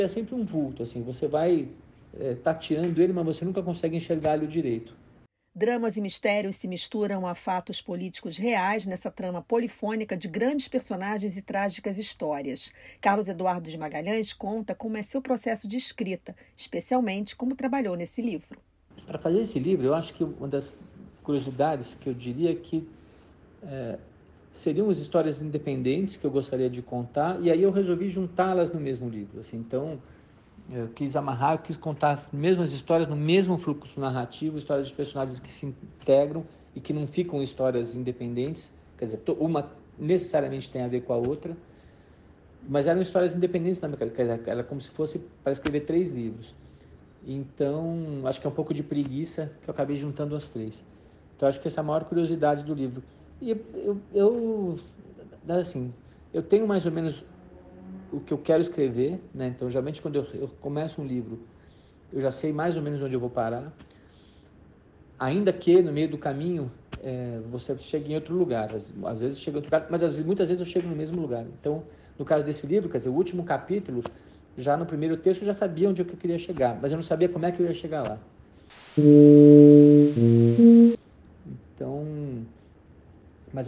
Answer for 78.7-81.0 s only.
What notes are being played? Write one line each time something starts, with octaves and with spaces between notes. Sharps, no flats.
D3
A#2
A#3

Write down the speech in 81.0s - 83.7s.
Então, mas